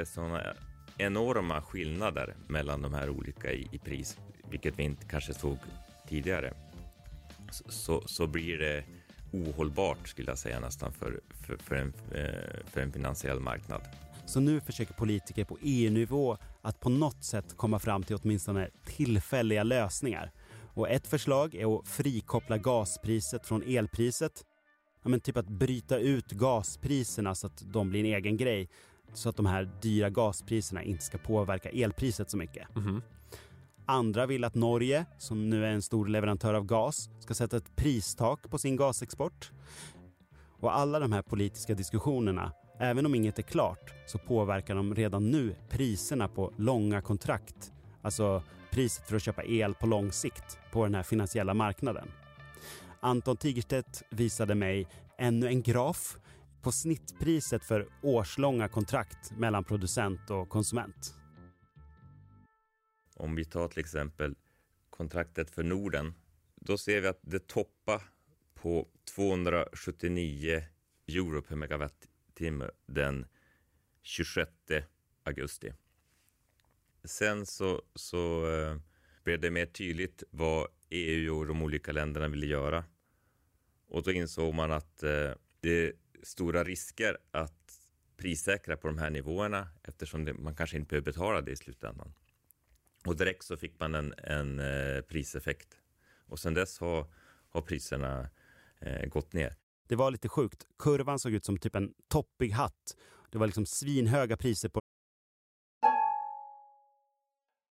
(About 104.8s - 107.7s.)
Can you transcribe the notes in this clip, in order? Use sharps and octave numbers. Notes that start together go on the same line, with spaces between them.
C#5 G#5 A5